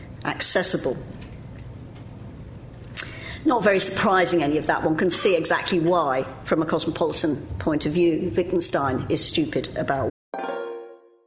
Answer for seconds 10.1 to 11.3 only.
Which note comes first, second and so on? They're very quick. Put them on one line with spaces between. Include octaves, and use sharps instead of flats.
G5 F4 A#4 C#5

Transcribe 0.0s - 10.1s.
accessible. Not very surprising, any of that. One can see exactly why, from a cosmopolitan point of view, Wittgenstein is stupid about